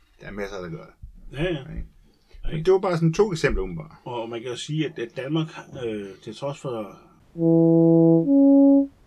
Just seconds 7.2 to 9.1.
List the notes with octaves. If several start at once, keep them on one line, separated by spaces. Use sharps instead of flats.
E3
C#4